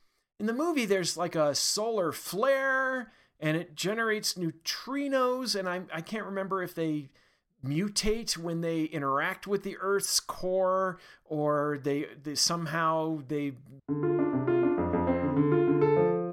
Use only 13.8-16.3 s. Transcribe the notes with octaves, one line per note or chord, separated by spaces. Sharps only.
D3
F4
D4
C3
F4
D4
F2
F2
C4
D3
D3
F4
D3
A4
F3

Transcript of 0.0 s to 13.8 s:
In the movie, there's like a solar flare and it generates neutrinos, and I, I can't remember if they mutate when they interact with the Earth's core or they, they somehow they